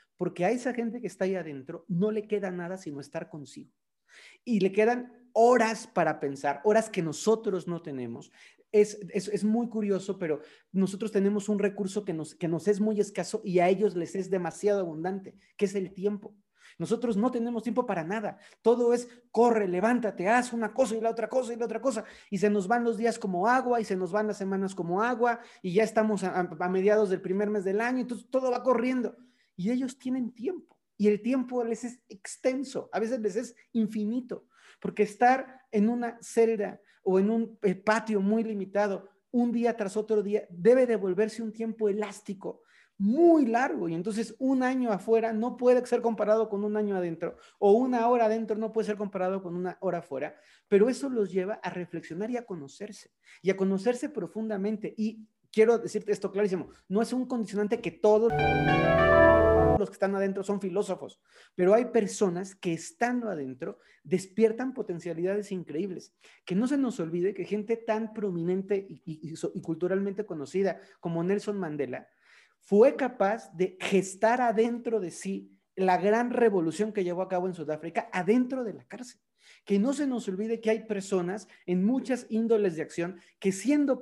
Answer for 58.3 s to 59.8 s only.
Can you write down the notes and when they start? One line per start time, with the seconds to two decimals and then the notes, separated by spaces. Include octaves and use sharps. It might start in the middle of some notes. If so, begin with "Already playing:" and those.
Already playing: D3 F#5
58.39 E2 G5
58.68 B2 C#5
58.83 E5
58.98 E2 D5
59.12 E4
59.27 E2 A3
59.57 D3 B3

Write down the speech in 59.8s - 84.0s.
los que están adentro son filósofos, pero hay personas que estando adentro despiertan potencialidades increíbles. Que no se nos olvide que gente tan prominente y, y culturalmente conocida como Nelson Mandela fue capaz de gestar adentro de sí la gran revolución que llevó a cabo en Sudáfrica adentro de la cárcel. Que no se nos olvide que hay personas en muchas índoles de acción que siendo